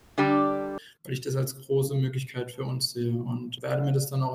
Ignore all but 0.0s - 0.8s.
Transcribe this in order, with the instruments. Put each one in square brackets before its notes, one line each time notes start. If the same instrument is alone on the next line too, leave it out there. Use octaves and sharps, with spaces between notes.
[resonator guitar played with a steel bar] D3 G3 D4 G4 D5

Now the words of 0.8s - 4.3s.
weil ich das als große Möglichkeit für uns sehe und werde mir das dann auch